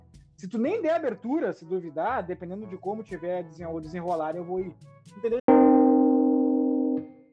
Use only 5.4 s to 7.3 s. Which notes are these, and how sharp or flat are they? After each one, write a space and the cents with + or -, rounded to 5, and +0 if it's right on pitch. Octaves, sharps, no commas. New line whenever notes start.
C4 +0 D#4 -35 A#4 +20